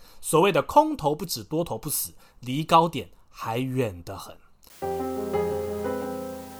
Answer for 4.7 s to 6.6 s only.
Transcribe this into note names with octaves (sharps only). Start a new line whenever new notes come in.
F2 G4
C4
G#3
F2 G#4
F2
G#3
C4 B4
C4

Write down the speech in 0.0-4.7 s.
所谓的空头不止，多头不死，离高点还远得很。